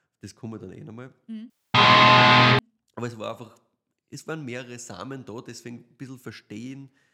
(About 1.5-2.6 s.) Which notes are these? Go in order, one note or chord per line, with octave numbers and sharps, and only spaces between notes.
B2 G#3